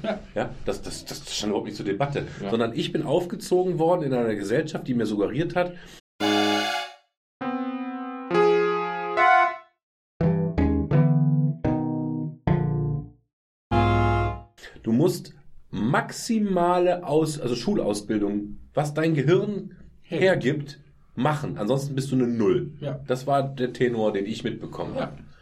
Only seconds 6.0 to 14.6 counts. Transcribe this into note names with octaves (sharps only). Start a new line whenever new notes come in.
G#2 F#4 D5 F5 F#5 G#5
B3 C4
F3 G#4
F4 E5 F#5
G2 E3
D#2 G#3 C#4
D3 E3 B3
B2 D#3
A#1 D3 F3
B1 G#2 F#3 G#3 B3 F4 G#5